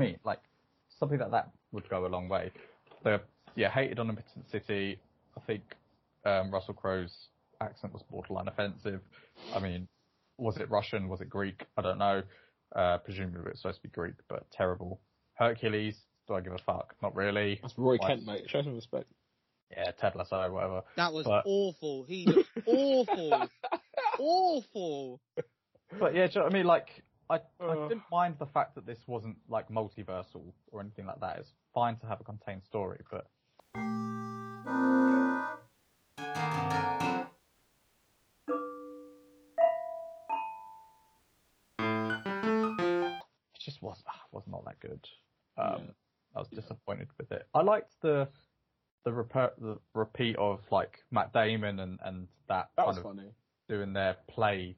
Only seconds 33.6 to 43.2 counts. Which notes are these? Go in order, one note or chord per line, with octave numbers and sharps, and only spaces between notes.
A#2 A3 G4
F3 A#3 C4 D4 D#4 B4
C#5 B5
D3 G#5
D#3 A#3 B3
G2 C3
D3 A#4 D5 G#5
D3 F3 F#3 C4 B4
D4 B4 D6
E5 F5 B5
A5 B5
A2
F#6
G3
A3
D#6
F3
G5